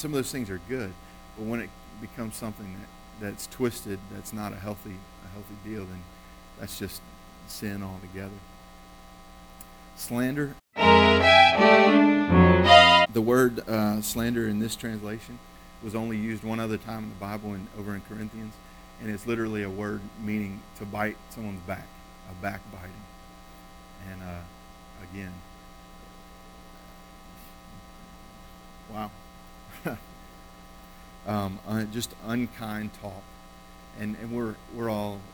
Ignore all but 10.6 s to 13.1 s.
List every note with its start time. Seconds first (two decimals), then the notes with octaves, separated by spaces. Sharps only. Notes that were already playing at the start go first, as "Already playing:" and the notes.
10.77 F2 G#3 A#4 E5
11.22 E5 G5 G#5
11.55 G#3 A3 G4 D5
11.90 D4
12.30 F2 F#3
12.66 D#5 F5 B5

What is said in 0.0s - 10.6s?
some of those things are good, but when it becomes something that, that's twisted, that's not a healthy, a healthy deal, then that's just sin altogether. Slander,